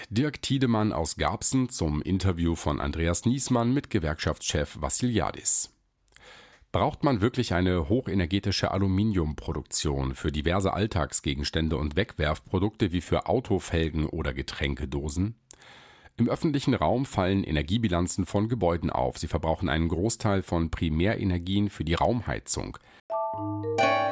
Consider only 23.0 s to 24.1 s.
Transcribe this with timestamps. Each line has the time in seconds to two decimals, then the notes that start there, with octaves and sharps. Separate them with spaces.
23.10 E5 A5 D6
23.34 G#2 D#4
23.63 A#4
23.78 C#4 D5 E5 G5 F#6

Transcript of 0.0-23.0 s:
Dirk Tiedemann aus Garbsen zum Interview von Andreas Niesmann mit Gewerkschaftschef Vassiliadis. Braucht man wirklich eine hochenergetische Aluminiumproduktion für diverse Alltagsgegenstände und Wegwerfprodukte wie für Autofelgen oder Getränkedosen? Im öffentlichen Raum fallen Energiebilanzen von Gebäuden auf. Sie verbrauchen einen Großteil von Primärenergien für die Raumheizung.